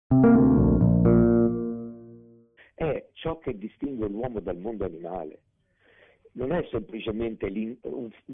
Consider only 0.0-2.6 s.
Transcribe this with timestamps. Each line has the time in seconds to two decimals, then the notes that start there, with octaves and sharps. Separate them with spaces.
0.11 C3
0.24 A#3
0.34 D2
0.58 A#1
0.81 A#1
1.05 A#2